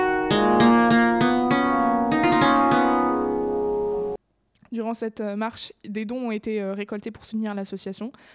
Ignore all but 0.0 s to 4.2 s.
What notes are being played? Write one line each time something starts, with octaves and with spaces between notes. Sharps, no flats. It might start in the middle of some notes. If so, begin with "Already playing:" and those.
Already playing: D#3 F#4
A#2 G#3
A#3
F3
A#3
B3 F#4
C#4
A#3
A#3 D#4
F4
D#4
C#4
F3
B3
G#3
C#3
F#3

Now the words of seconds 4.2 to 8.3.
durant cette euh, marche, des dons ont été euh, récoltés pour soutenir l'association.